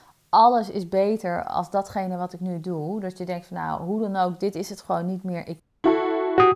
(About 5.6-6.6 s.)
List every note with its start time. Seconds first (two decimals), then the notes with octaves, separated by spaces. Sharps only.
5.84 E4 F#4 A4
6.38 F#4 G4 D#6